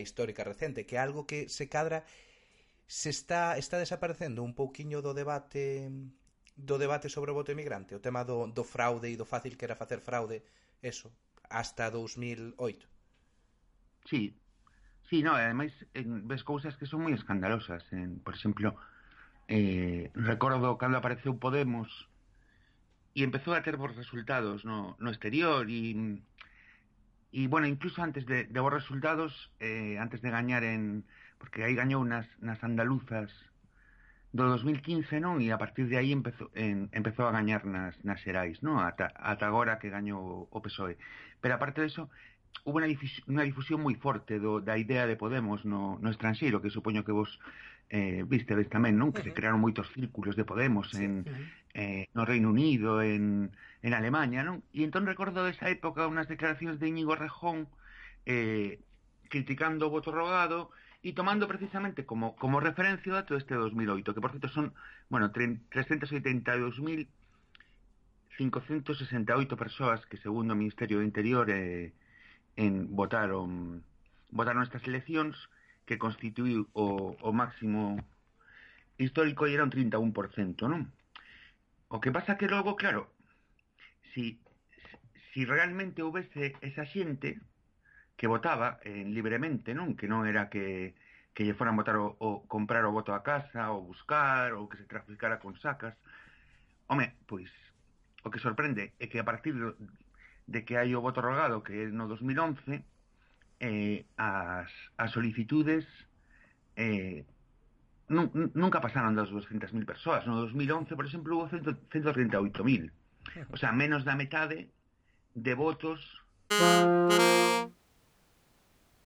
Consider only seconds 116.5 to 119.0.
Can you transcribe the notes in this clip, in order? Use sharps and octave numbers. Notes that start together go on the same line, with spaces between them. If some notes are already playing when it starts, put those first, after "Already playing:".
Already playing: G#3
F3
G#3
A#3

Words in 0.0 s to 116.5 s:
histórica recente que é algo que se cadra se está, está desaparecendo un pouquiño do debate do debate sobre o voto emigrante o tema do, do fraude e do fácil que era facer fraude eso, hasta 2008 Sí, sí, no, ademais ves cousas que son moi escandalosas en, por exemplo, eh, recordo cando apareceu Podemos e empezou a ter bons resultados no, no exterior e e bueno, incluso antes de, de bons resultados eh, antes de gañar en porque aí gañou nas, nas andaluzas do 2015 non e a partir de aí empezou, en, empezou a gañar nas, nas xerais non? Ata, ata agora que gañou o PSOE pero aparte de eso hubo unha, difus unha difusión moi forte do, da idea de Podemos no, no estranxeiro, que supoño que vos eh, vistedes tamén, non? Que uh -huh. se crearon moitos círculos de Podemos sí, en, uh -huh. eh, no Reino Unido, en, en Alemanha, non? E entón recordo desa época unhas declaracións de Íñigo Rejón eh, criticando o voto rogado e tomando precisamente como, como referencia o dato este 2008, que por cierto son, bueno, 382.000 568 persoas que segundo o Ministerio do Interior eh, en votaron votaron estas eleccións que constituiu o, o máximo histórico e era un 31%, non? O que pasa que logo, claro, si, si realmente houvese esa xente que votaba eh, libremente, non? Que non era que, que lle foran votar o, o comprar o voto a casa, ou buscar, ou que se traficara con sacas. Home, pois, o que sorprende é que a partir de que hai o voto rogado que no 2011 eh, as, as solicitudes eh, nun, nunca pasaron das 200.000 persoas. No 2011, por exemplo, hubo 138.000. O sea, menos da metade de votos